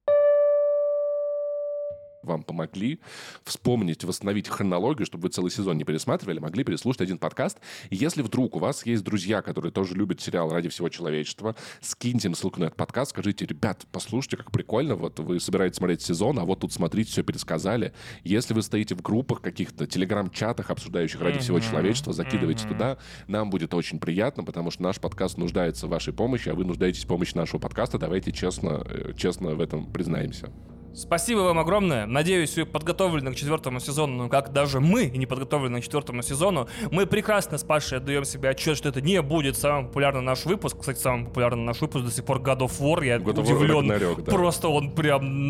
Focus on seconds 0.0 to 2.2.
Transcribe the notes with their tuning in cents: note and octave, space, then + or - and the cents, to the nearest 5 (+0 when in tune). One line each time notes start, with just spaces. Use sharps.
D5 -15